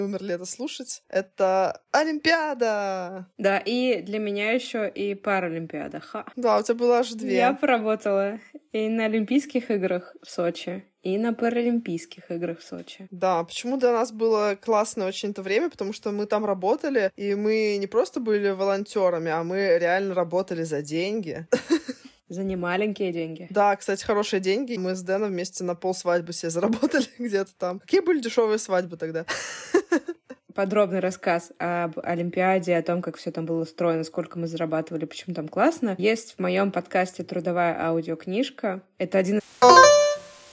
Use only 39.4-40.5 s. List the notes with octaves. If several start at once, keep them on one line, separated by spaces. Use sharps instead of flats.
B3
F4
C5
D5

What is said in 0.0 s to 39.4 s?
умерли это слушать. Это Олимпиада! Да, и для меня еще и Паралимпиада. Ха. Да, у тебя было аж две. Я поработала и на Олимпийских играх в Сочи, и на Паралимпийских играх в Сочи. Да, почему для нас было классное очень это время, потому что мы там работали, и мы не просто были волонтерами, а мы реально работали за деньги. За немаленькие деньги. Да, кстати, хорошие деньги. Мы с Дэном вместе на пол свадьбы себе заработали где-то там. Какие были дешевые свадьбы тогда? подробный рассказ об Олимпиаде, о том, как все там было устроено, сколько мы зарабатывали, почему там классно, есть в моем подкасте «Трудовая аудиокнижка». Это один